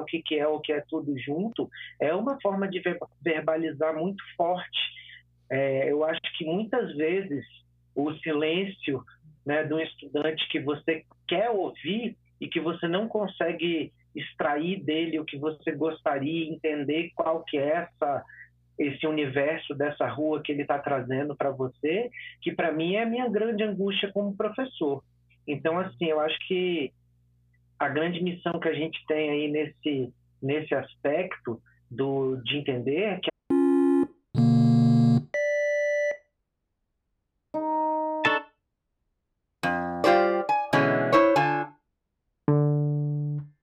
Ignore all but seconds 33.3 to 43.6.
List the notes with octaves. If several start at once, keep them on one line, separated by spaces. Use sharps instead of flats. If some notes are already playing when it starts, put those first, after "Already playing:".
C#4 F4
B2 D3 A#3
D5 B6
D#4
D4 A4 A5 C#6
F2
G3 F4 G4 C5 D5
G#5
B2 D3 E3 G#3 C#4
E4 C5 C#5
D3 F4 G#5 A5
D3